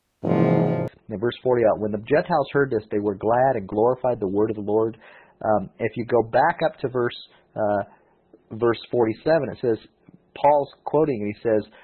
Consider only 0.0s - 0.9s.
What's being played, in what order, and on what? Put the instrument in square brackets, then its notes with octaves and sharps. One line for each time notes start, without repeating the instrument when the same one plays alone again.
[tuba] F#1 [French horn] G#2 [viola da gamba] C3 F3 [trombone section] E3